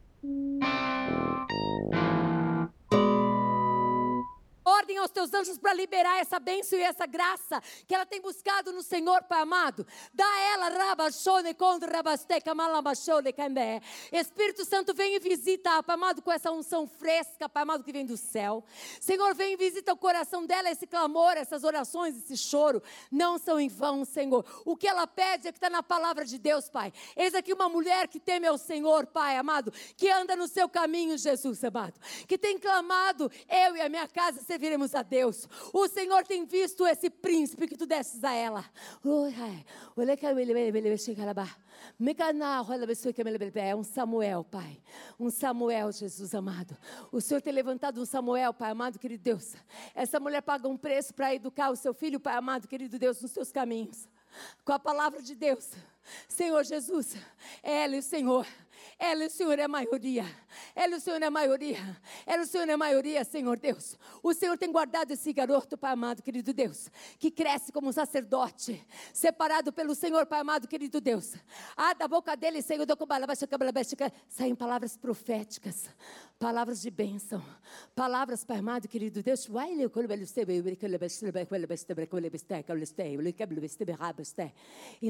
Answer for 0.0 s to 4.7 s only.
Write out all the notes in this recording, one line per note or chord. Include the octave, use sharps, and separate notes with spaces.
C#4
C4 D5 E5
E1
G#1 A#5
E3 F3 A#3
B2 G#3 D5 B5